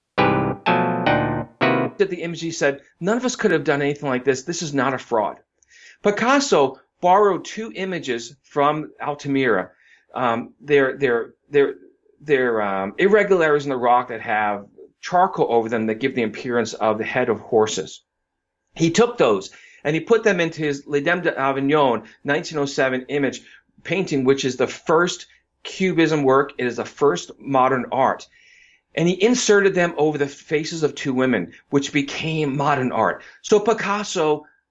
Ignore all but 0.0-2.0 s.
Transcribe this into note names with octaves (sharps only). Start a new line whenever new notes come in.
C2 G#2 E3 G4 B4 G#5
B2 F3 F#3 A3 G#5 A5
D2 A#2 D4 D#4 F#5 G5
C3 D#3 A#3 E4 F#4 B4